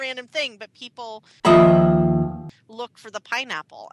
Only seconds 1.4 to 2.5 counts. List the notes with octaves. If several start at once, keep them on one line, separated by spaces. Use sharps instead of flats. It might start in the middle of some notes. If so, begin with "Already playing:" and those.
D#2 F3 D#5 E5 B5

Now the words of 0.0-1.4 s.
random thing, but people